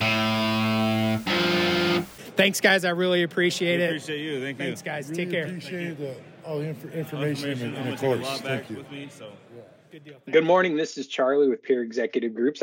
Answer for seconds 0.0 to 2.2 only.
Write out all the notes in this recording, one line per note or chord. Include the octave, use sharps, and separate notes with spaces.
A2
G2 F3